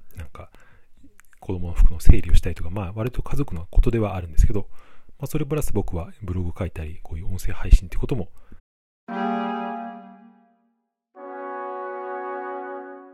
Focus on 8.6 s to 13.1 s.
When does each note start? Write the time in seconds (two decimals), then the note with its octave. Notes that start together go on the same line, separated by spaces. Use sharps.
9.08 G3 A#3 G#4
11.16 B3 C#4 F#4 C#5